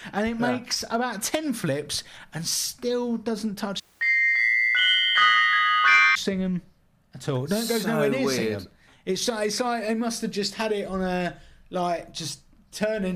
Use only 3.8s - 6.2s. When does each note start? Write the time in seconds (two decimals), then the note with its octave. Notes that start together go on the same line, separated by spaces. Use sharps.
4.01 A#6 C7
4.35 B6
4.75 F#6 F#7 G7
5.15 D#6 F#6 G#6 A#6 B6 F#7
5.53 G#6
5.84 C#6 F#6 G6 A6 C7 D7